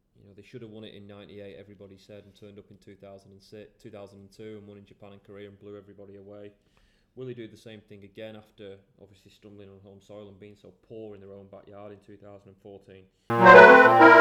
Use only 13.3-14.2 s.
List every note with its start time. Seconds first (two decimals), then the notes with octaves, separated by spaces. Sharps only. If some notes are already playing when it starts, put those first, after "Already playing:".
Already playing: A#2
13.39 F#3
13.45 C5
13.54 A3 B4
13.69 C4
13.83 A#2
13.99 E4 A#4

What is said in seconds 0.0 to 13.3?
you know, they should have won it in '98. Everybody said, and turned up in 2006, 2002, and won in Japan and Korea and blew everybody away. Will they do the same thing again after obviously stumbling on home soil and being so poor in their own backyard in 2014?